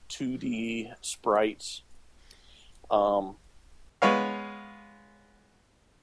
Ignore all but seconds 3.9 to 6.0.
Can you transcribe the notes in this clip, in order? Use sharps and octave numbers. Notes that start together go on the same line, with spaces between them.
G#3 B3 C#5 F5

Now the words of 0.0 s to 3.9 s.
2D sprites. Um,